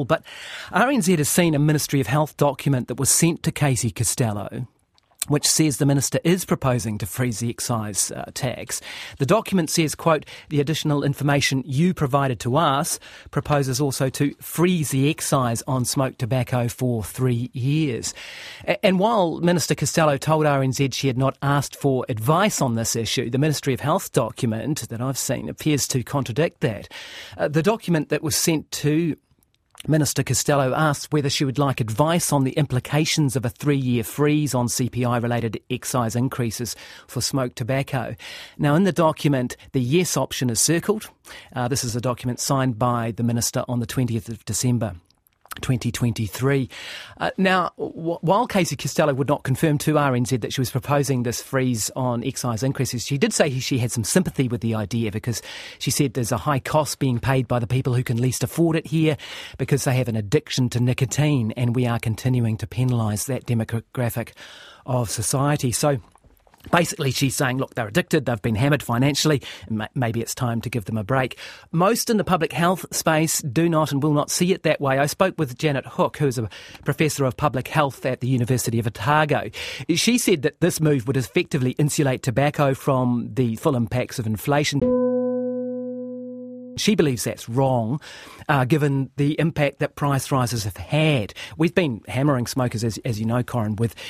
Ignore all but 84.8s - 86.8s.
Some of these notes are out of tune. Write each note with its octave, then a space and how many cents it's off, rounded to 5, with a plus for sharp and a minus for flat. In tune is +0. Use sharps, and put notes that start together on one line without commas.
B3 +0 B4 +30